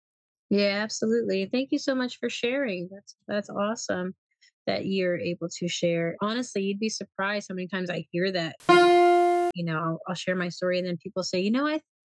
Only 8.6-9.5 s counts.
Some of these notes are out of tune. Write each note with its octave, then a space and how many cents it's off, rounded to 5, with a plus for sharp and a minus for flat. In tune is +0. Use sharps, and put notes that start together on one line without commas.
F4 +10